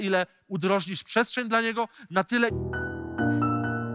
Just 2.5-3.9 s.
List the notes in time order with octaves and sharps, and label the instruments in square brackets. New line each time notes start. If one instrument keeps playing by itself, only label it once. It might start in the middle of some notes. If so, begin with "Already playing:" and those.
Already playing: [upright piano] E2 B2 G3
F#6
A#2 A#3 D4 F#6
E6
F#6